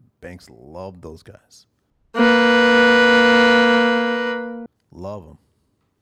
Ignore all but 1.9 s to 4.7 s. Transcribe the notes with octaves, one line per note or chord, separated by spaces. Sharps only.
A#3 B4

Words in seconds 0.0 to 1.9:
banks love those guys,